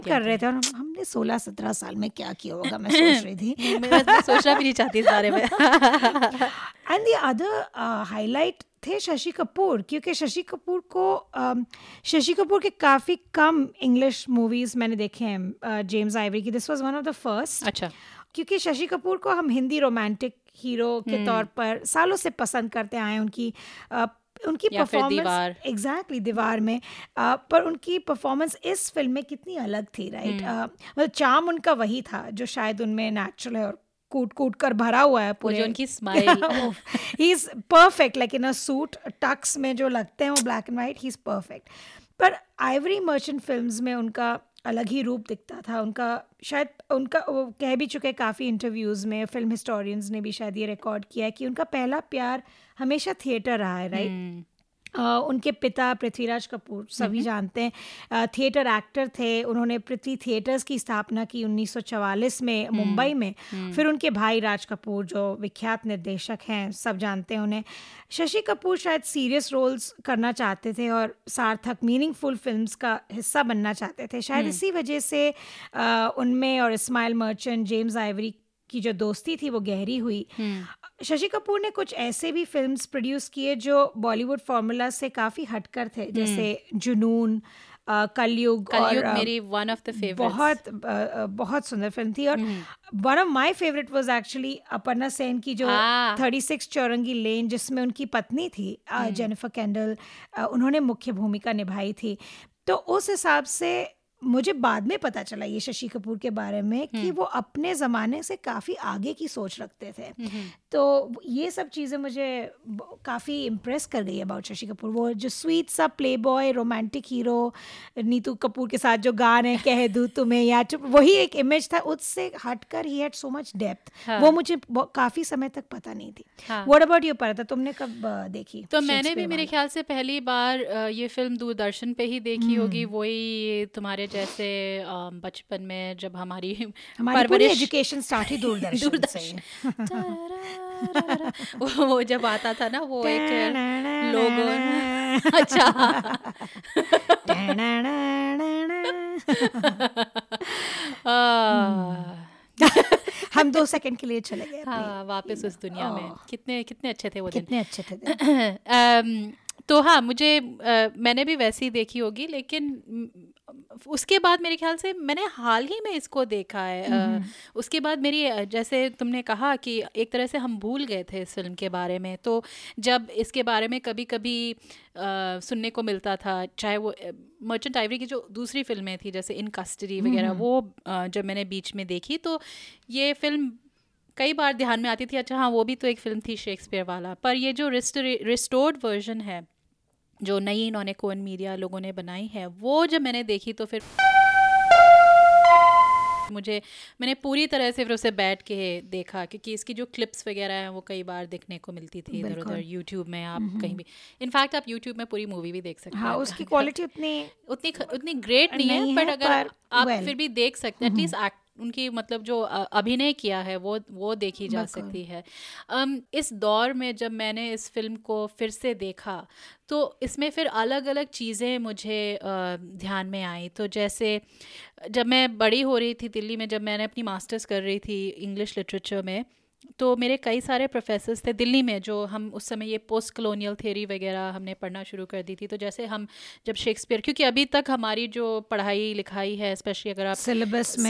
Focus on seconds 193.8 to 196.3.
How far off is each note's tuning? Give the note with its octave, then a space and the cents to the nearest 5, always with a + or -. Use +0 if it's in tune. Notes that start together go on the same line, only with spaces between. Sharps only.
G5 -30
F5 -15
C6 -40